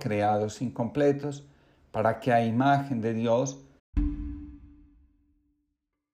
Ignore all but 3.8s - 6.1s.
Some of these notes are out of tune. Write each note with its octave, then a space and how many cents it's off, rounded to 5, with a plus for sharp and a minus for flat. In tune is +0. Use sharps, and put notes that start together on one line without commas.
D4 +5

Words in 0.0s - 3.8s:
creados incompletos para que a imagen de Dios